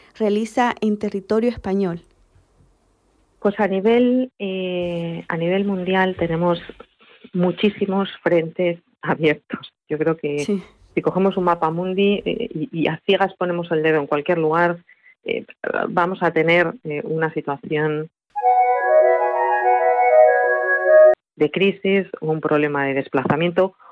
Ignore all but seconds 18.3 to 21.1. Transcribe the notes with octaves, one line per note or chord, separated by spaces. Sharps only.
G#5
B4 F#5
B4
C#5
F#4
D#5
B4 E5
F#4 G#5
A#5
F#4 G#5
B4 F#5
E5
B4
F#5
B4
D#5
B4 C#5
F#4
F#4
F#4 D#5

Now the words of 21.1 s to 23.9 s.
de crisis o un problema de desplazamiento